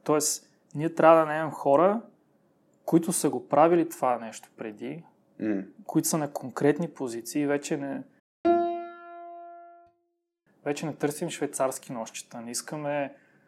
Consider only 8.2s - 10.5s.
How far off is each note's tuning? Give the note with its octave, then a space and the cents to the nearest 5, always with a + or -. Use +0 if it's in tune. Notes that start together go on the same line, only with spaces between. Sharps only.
F4 -25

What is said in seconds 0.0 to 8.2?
Тоест, ние трябва да наемем хора, които са го правили това нещо преди, mm. които са на конкретни позиции. Вече не,